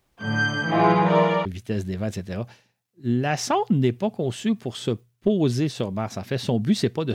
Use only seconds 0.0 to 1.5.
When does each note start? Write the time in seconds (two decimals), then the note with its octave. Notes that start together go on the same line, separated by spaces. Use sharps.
0.21 A2 D3 G6
0.66 E3 F#3 G#3 F4
1.06 A#4 D5